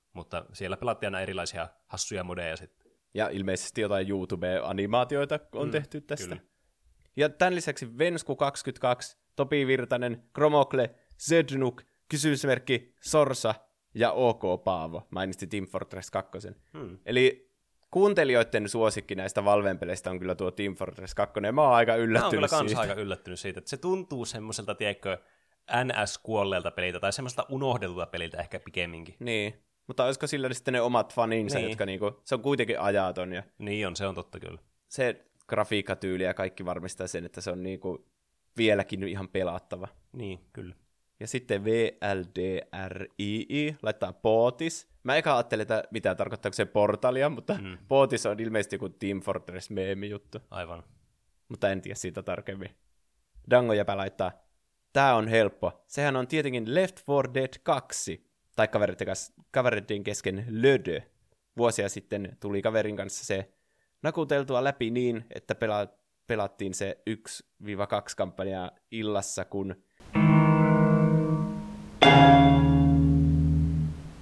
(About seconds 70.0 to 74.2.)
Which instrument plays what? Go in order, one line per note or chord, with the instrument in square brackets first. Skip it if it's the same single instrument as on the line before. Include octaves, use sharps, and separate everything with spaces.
[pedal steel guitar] D#3 E3 [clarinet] G#3
[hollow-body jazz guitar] D#2 C#3 F5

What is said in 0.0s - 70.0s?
mutta siellä pelattiin aina erilaisia hassuja modeja sitten. Ja ilmeisesti jotain YouTube-animaatioita on mm, tehty tästä. Kyllä. Ja tämän lisäksi Vensku22, Topi Virtanen, Kromokle, Zednuk, kysymysmerkki, Sorsa ja OK Paavo mainitsi Team Fortress 2. Hmm. Eli kuuntelijoiden suosikki näistä Valven peleistä on kyllä tuo Team Fortress 2, ja mä oon aika yllättynyt mä oon kyllä aika yllättynyt siitä, että se tuntuu semmoiselta, tiedätkö, NS-kuolleelta peliltä, tai semmoista unohdetulta peliltä ehkä pikemminkin. Niin, mutta olisiko sillä sitten ne omat faninsa, niin. jotka niinku, se on kuitenkin ajaton. Ja niin on, se on totta kyllä. Se grafiikkatyyli ja kaikki varmistaa sen, että se on niinku vieläkin ihan pelattava. Niin, kyllä. Ja sitten VLDRII laittaa Pootis. Mä eka ajattelin, että mitä tarkoittaako se portalia, mutta mm. Pootis on ilmeisesti joku Team Fortress meemi juttu. Aivan. Mutta en tiedä siitä tarkemmin. Dango jäpä laittaa, tää on helppo. Sehän on tietenkin Left 4 Dead 2, tai kavereiden kesken Lödö. Vuosia sitten tuli kaverin kanssa se nakuteltua läpi niin, että pela- pelattiin se 1-2 kampanjaa illassa, kun